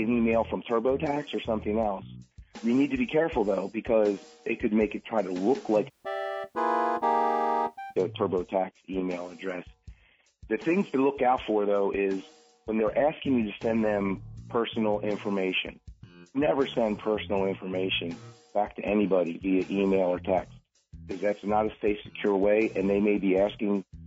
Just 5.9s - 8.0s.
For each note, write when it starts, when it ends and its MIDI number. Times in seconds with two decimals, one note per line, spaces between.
6.05 6.43 67
6.05 6.43 74
6.05 6.43 76
6.56 6.96 58
6.56 6.96 64
6.56 6.96 65
6.56 6.96 68
6.56 6.96 71
7.02 7.66 58
7.02 7.66 63
7.02 7.66 67
7.02 7.66 68
7.78 7.90 79